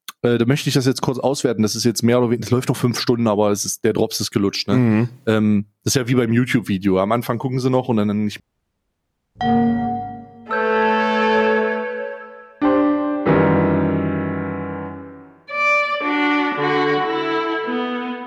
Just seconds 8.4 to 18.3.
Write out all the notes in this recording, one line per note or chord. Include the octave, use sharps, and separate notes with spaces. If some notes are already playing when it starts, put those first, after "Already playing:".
G#1 C#3 A#3 F#5
A3 A4 B4 C#5 E6 G6
D4 G4 C5
F#2 D#3 E3 G3
D5
D4 F#4
D3 F#4
E4 A4
B3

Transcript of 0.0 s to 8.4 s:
äh, da möchte ich das jetzt kurz auswerten, das ist jetzt mehr oder weniger, es läuft noch fünf Stunden, aber es ist, der Drops ist gelutscht. Ne? Mhm. Ähm, das ist ja wie beim YouTube-Video, am Anfang gucken sie noch und dann nicht